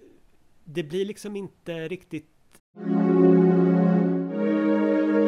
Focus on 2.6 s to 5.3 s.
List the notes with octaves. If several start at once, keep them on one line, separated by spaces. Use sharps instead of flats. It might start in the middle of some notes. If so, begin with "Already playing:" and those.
F3 G#3 C#4 F#4
G#3 D#4 A#4 C#5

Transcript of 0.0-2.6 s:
det blir liksom inte riktigt